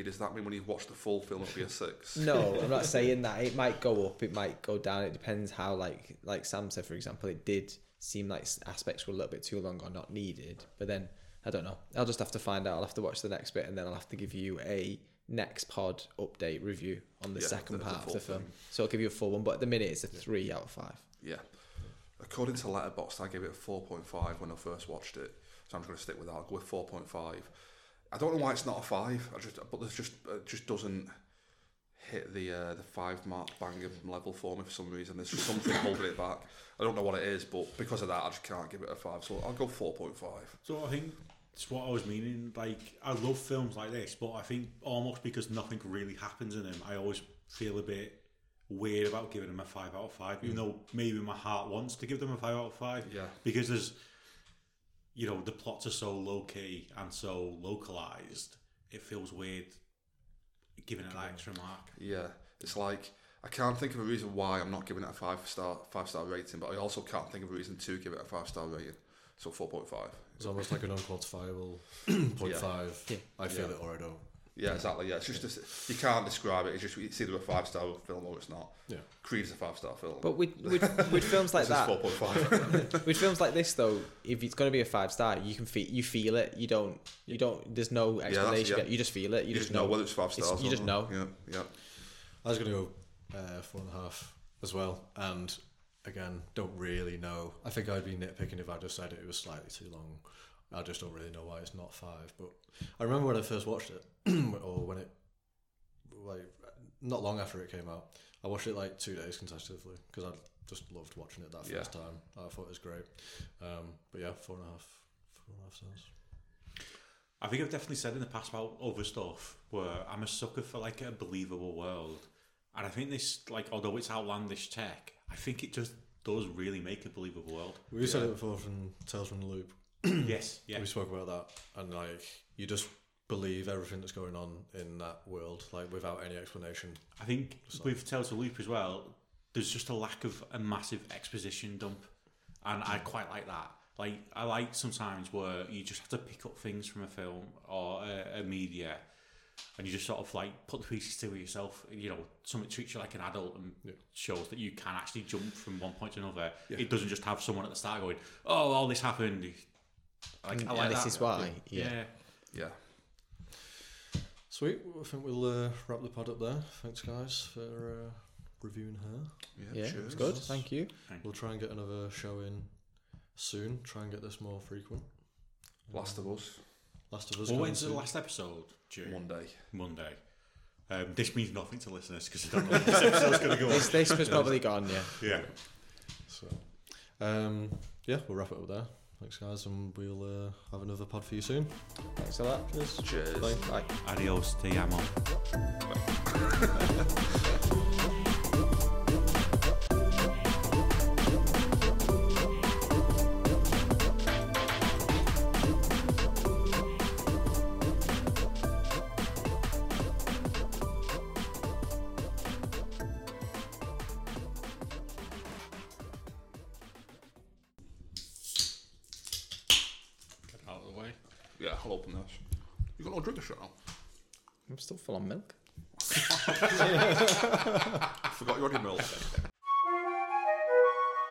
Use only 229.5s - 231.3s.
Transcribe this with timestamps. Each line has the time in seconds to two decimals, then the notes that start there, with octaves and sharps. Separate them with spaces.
229.63 C#6
229.84 F4
230.05 G5
230.30 G#5
230.45 D#5
230.67 B4
230.83 C#6
231.13 D#5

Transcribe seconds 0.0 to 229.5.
Does that mean when you watch the full film it'll be a six? No, I'm not saying that. It might go up, it might go down. It depends how, like, like Sam said, for example, it did seem like aspects were a little bit too long or not needed. But then I don't know. I'll just have to find out. I'll have to watch the next bit, and then I'll have to give you a next pod update review on the Yeah, second the- the part of the film. thing. So I'll give you a full one. But at the minute, it's a three out of five. Yeah. According to Letterboxd, I gave it a 4.5 when I first watched it. So I'm just going to stick with that. I'll go with 4.5. I don't know why it's not a 5. I just but there's just it just doesn't hit the uh, the 5 mark banger level for me for some reason. There's just something holding it back. I don't know what it is, but because of that I just can't give it a 5. So I'll go 4.5. So I think it's what I was meaning. Like I love films like this, but I think almost because nothing really happens in them, I always feel a bit weird about giving them a five out of five. Even mm. though maybe my heart wants to give them a five out of five. Yeah. Because there's, you know, the plots are so low key and so localized. It feels weird giving it that extra mark. Yeah. It's like I can't think of a reason why I'm not giving it a 5 star 5 star rating, but I also can't think of a reason to give it a 5 star rating. So 4.5. It's almost like an unquantifiable point Yeah. five. Yeah. I feel Yeah. it or I don't. Yeah, exactly. Yeah, it's just a, you can't describe it. It's just it's either a five star film or it's not. Yeah. Creed's a five star film. But with with, with films like this that, is four point five. with films like this though, if it's going to be a five star, you can feel you feel it. You don't you don't. There's no explanation. yeah. You just feel it. You, you just know whether it's five stars. you or just know. Yeah, yeah. I was going to go uh, four and a half as well. And again, don't really know. I think I'd be nitpicking if I just said it was slightly too long. I just don't really know why it's not five. But I remember when I first watched it, or when it, like, not long after it came out, I watched it like two days consecutively because I just loved watching it that Yeah. first time. I thought it was great. Um, but yeah, four and a half, four and a half stars. I think I've definitely said in the past about other stuff where I'm a sucker for like a believable world, and I think this, like, although it's outlandish tech, I think it just does really make a believable world. We said it before from Tales from the Loop. yes, yeah, We spoke about that, and like you just believe everything that's going on in that world, like without any explanation. I think with Tales of Loop as well, there's just a lack of a massive exposition dump, and I quite like that. Like I like sometimes where you just have to pick up things from a film or a, a media, and you just sort of like put the pieces together yourself. You know, something treats you like an adult and shows that you can actually jump from one point to another. It doesn't just have someone at the start going, "Oh, all this happened." Like, I And this that. is why. Yeah. yeah. Yeah. Sweet. I think we'll uh, wrap the pod up there. Thanks, guys, for uh, reviewing her. Yeah, Yeah, cheers. it's good. Thank you. We'll try and get another show in soon. Try and get this more frequent. Last of Us, Last of Us. Well, coming when's the last episode? Due? Monday. Monday. Um, this means nothing to listeners because I don't know when this episode's going to go This on. this was probably gone. Yeah. Yeah. So, um, yeah, we'll wrap it up there. Thanks, guys, and we'll uh, have another pod for you soon. Thanks a lot. Cheers. Cheers. Bye. Bye. Adios, te amo. forgot you already milk.